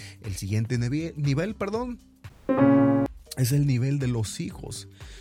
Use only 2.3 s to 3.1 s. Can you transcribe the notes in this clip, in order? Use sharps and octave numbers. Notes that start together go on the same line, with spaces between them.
C4
A#2 C#3 C#4
A#2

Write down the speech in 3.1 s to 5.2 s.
es el nivel de los hijos